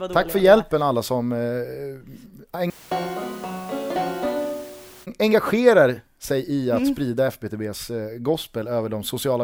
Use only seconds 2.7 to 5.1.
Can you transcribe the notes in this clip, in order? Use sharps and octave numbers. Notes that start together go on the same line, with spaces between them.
F3 F#4
G#3
B3
F#3
A3 C#4
F4
F3 F#4
B3 D4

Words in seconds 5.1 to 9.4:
engagerar sig i att mm. sprida FBTBs eh, gospel över de sociala